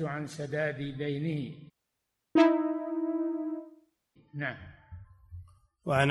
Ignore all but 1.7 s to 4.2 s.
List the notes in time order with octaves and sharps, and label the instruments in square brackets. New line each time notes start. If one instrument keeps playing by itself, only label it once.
[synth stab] D#4 E4